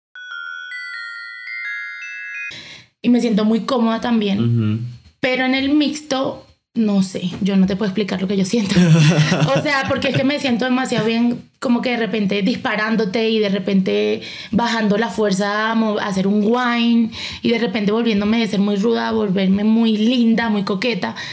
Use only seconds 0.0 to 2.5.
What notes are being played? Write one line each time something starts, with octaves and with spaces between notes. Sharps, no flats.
F#6
F6
F#6
B6
A#6
A#6
C7
G#6
E7
D#7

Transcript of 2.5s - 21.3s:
Y me siento muy cómoda también. Pero en el mixto no sé, yo no te puedo explicar lo que yo siento. o sea, porque es que me siento demasiado bien, como que de repente disparándote y de repente bajando la fuerza a hacer un wine y de repente volviéndome de ser muy ruda volverme muy linda, muy coqueta.